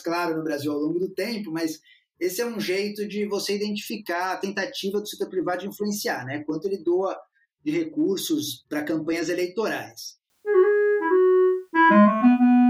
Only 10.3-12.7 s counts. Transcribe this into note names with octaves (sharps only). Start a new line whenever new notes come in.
G#4
F#4
G#4
E4
F#4
E4
G#3
A3
B3
B3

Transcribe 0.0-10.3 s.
claro no Brasil ao longo do tempo, mas esse é um jeito de você identificar a tentativa do setor privado de influenciar, né? Quanto ele doa de recursos para campanhas eleitorais.